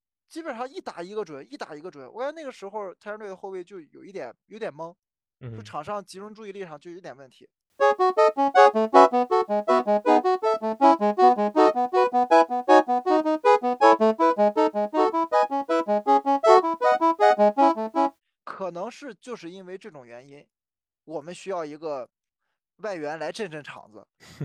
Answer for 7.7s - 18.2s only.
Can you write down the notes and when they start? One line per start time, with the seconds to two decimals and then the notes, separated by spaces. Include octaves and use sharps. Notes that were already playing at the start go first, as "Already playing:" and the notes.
7.80 G#4 C#5
7.99 F#4
8.18 A4 D#5
8.37 C#4
8.55 G#4 C#5 F#5
8.75 A3
8.94 C#4 F#4 B4 E5
9.12 B3
9.31 F#4 A4
9.49 G#3
9.68 B3 F#4 B4 E5
9.87 G#3
10.05 B3 D#4 G#4 B4
10.24 F#4
10.43 A4 E5
10.62 A3
10.81 C#4 E4
11.00 G#3
11.18 B3 F#4
11.37 G#3
11.56 D#4 F#4 A4 D#5
11.75 B3
11.93 F#4 B4
12.13 B3
12.31 E4 B4 E5 G#5
12.50 B3
12.68 D#4 F#4 C#5 G#5
12.88 B3
13.06 D#4 F#4
13.25 D#4
13.44 G#4 B4
13.63 B3
13.81 E4 A4 C#5 G#5
14.00 A3
14.20 E4 B4
14.38 G#3
14.57 D#4 A4
14.75 G#3
14.94 D#4 F#4 A4
15.13 E4
15.32 B4 D#5 G#5
15.51 C#4
15.69 E4 B4 E5
15.87 G#3
16.07 C#4 G#4
16.26 C#4
16.44 F#4 A4 E5
16.63 E4
16.81 B4 D#5 F#5
17.01 E4
17.20 G#4 D#5 F#5
17.38 G#3
17.58 C#4 E4
17.76 A3
17.95 C#4 E4